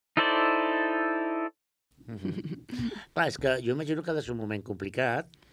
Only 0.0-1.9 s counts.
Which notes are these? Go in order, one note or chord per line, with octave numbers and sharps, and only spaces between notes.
D#4 E4 A4 C5 D5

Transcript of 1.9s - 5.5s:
Mm -hmm. Clar, és que jo imagino que ha de ser un moment complicat